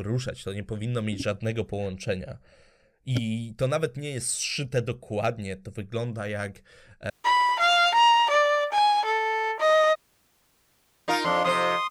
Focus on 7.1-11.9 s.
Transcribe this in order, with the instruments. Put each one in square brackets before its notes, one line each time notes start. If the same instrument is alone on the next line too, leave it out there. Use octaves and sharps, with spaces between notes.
[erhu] B5
F5
A#5
D5
G#5
A4
D#5
[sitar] D#4 F4 A#4
[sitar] F2 [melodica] D4 C6
[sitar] F2 C3 C5 [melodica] C6 D#6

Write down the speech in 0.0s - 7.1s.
ruszać, to nie powinno mieć żadnego połączenia. I to nawet nie jest zszyte dokładnie, to wygląda jak,